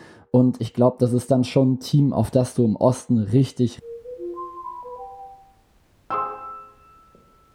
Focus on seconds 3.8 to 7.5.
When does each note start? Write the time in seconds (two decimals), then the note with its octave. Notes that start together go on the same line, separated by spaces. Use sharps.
3.82 A#4
4.04 B4
4.18 F4
4.36 C6
4.64 B5
4.84 B4
4.98 G5
6.10 G#4 C5 G5 E6